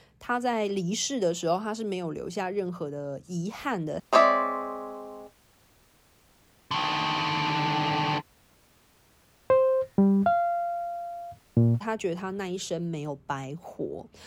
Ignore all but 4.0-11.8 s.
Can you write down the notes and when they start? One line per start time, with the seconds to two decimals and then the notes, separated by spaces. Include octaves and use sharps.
4.13 G#3 C4 C#5 D5 E5
6.71 D3 D#3
9.50 C5
9.98 G3
10.26 F5
11.57 A#2